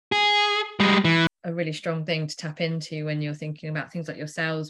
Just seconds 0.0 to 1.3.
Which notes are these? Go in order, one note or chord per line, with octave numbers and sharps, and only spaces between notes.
G#4
G3 G#3
E3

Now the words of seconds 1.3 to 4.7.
a really strong thing to tap into when you're thinking about things like your sales